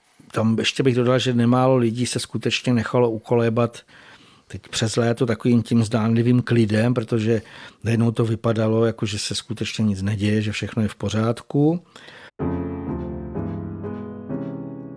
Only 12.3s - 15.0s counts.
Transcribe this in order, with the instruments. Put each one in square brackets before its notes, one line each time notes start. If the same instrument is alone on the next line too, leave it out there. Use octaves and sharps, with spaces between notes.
[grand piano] F2 C#3 F3 A3
D2 C3 F3
G2 E3 G#3 B3
B2 G#3 B3
C3 E3 G#3 C#4